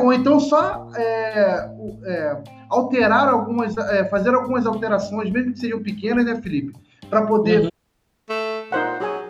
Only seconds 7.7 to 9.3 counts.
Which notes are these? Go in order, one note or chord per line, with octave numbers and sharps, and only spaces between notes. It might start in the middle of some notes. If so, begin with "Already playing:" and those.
A3
A#2 D#4 C5 F#5
F#3 F#4 G#4 G#5